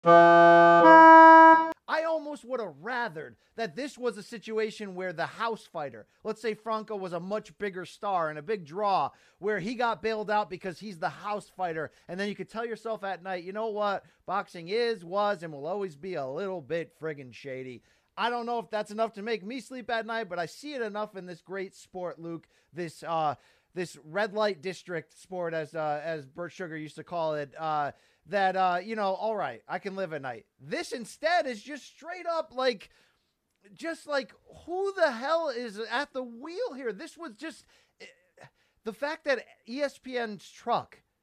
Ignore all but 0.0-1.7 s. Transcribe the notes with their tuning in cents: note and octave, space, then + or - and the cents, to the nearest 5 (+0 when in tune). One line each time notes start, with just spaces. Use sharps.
F3 -45
E4 -30